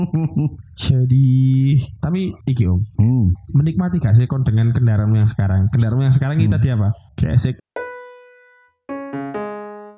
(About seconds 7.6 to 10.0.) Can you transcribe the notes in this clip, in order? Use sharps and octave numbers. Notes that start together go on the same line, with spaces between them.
B4
C#4
C#3
G#3